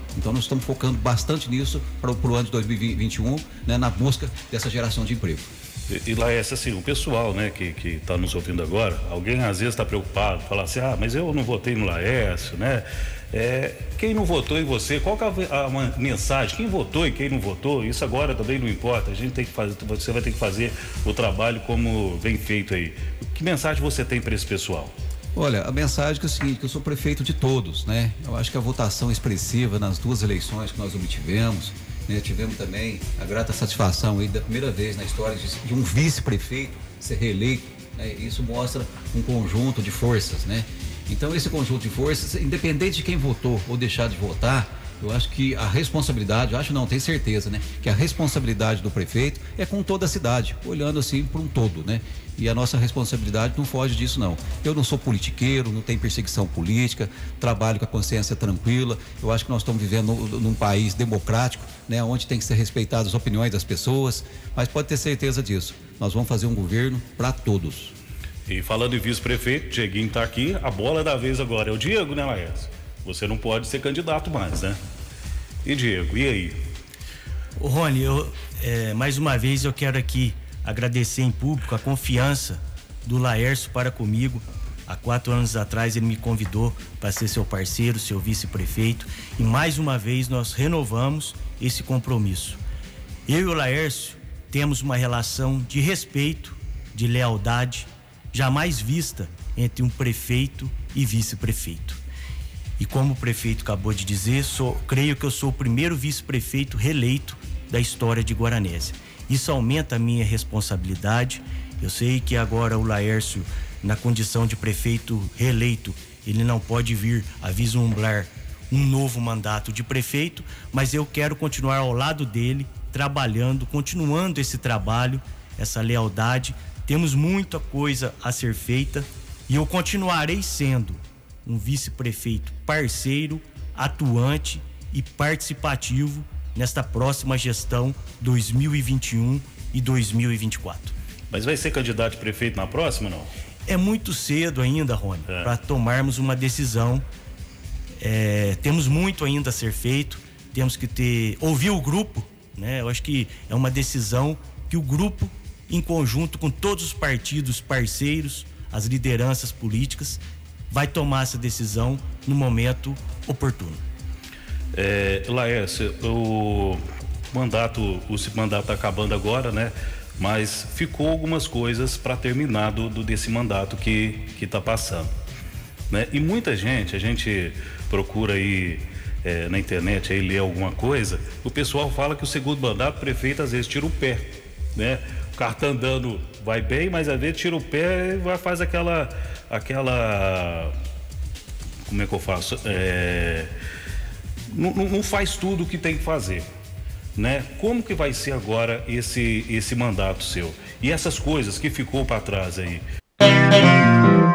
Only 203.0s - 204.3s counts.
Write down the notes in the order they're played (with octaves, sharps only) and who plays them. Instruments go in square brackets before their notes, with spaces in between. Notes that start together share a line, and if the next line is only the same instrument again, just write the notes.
[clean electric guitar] C3 E3 [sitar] G3
[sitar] G3
[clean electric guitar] C3 [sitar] F3
[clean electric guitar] A#2
E3 G3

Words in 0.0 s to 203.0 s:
Então nós estamos focando bastante nisso para o ano de 2021, né, na busca dessa geração de emprego. E, lá é assim, o pessoal, né, que que está nos ouvindo agora, alguém às vezes está preocupado, fala assim, ah, mas eu não votei no Laércio, né? É, quem não votou em você, qual é a, a, mensagem? Quem votou e quem não votou? Isso agora também não importa. A gente tem que fazer, você vai ter que fazer o trabalho como vem feito aí. Que mensagem você tem para esse pessoal? Olha, a mensagem é o seguinte, que eu sou prefeito de todos, né? Eu acho que a votação expressiva nas duas eleições que nós obtivemos, né? tivemos também a grata satisfação aí da primeira vez na história de, de um vice-prefeito ser reeleito, né? Isso mostra um conjunto de forças, né? Então esse conjunto de forças, independente de quem votou ou deixar de votar, eu acho que a responsabilidade, eu acho não, tenho certeza, né? Que a responsabilidade do prefeito é com toda a cidade, olhando assim para um todo, né? E a nossa responsabilidade não foge disso, não. Eu não sou politiqueiro, não tenho perseguição política, trabalho com a consciência tranquila. Eu acho que nós estamos vivendo num país democrático, né? Onde tem que ser respeitadas as opiniões das pessoas, mas pode ter certeza disso. Nós vamos fazer um governo para todos. E falando em vice-prefeito, Dieguinho está aqui, a bola da vez agora é o Diego, né, Laércio? Você não pode ser candidato mais, né? E Diego, e aí? O Rony, eu, é, mais uma vez eu quero aqui agradecer em público a confiança do Laércio para comigo. Há quatro anos atrás ele me convidou para ser seu parceiro, seu vice-prefeito, e mais uma vez nós renovamos esse compromisso. Eu e o Laércio temos uma relação de respeito, de lealdade, jamais vista entre um prefeito e vice-prefeito. E como o prefeito acabou de dizer, sou, creio que eu sou o primeiro vice-prefeito reeleito da história de Guaranésia. Isso aumenta a minha responsabilidade. Eu sei que agora o Laércio, na condição de prefeito reeleito, ele não pode vir a vislumbrar um novo mandato de prefeito, mas eu quero continuar ao lado dele, trabalhando, continuando esse trabalho, essa lealdade. Temos muita coisa a ser feita e eu continuarei sendo um vice-prefeito parceiro, atuante e participativo nesta próxima gestão 2021 e 2024. Mas vai ser candidato a prefeito na próxima, não? É muito cedo ainda, Rony, é. para tomarmos uma decisão. É, temos muito ainda a ser feito, temos que ter ouvir o grupo, né? Eu acho que é uma decisão que o grupo, em conjunto com todos os partidos parceiros, as lideranças políticas, vai tomar essa decisão no momento oportuno. É, Laércio, o mandato, o mandato está acabando agora, né? Mas ficou algumas coisas para terminar do, do, desse mandato que que está passando, né? E muita gente, a gente procura aí é, na internet aí ler alguma coisa, o pessoal fala que o segundo mandato o prefeito às vezes tira o pé, né? O carro tá andando vai bem, mas às vezes tira o pé e vai faz aquela aquela como é que eu faço? É, não, não faz tudo o que tem que fazer. Né? Como que vai ser agora esse esse mandato seu? E essas coisas que ficou para trás aí,